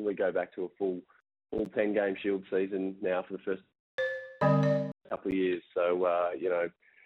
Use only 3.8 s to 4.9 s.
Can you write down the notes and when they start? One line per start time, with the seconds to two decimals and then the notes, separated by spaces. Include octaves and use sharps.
3.98 C5
4.41 D3 G3 C4 D5
4.63 D5